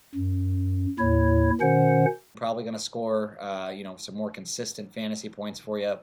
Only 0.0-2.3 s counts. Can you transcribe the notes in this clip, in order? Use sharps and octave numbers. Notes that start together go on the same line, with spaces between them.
F#2
D#2 A2 E4 C#5
B2 D#3 C#4 C5 F#5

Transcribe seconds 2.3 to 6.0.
Probably going to score, uh, you know, some more consistent fantasy points for you.